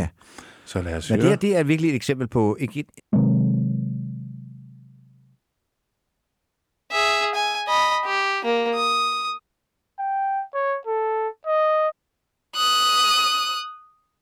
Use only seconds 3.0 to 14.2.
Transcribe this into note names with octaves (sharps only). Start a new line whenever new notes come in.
C3 D#3 F#3 G#3
G#4 E5
G#5
D#5 B5
G4
A#3
D#6
G5
C#5
A4
D#5
D#6 F#6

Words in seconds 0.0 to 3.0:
Ja. Så lad os Men det her, det er virkelig et eksempel på, ikke,